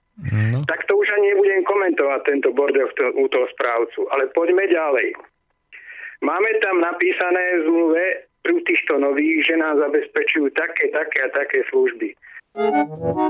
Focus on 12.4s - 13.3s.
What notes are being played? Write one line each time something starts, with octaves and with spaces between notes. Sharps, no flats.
A3 G#4 F5
G#3 D4 F#5
D#3
F#2 A#2 E3
D#4 F#4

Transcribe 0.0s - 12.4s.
No, Tak to už ani nebudem komentovať tento bordel to, u toho správcu. Ale poďme ďalej. Máme tam napísané v zmluve pri týchto nových, že nám zabezpečujú také, také a také služby.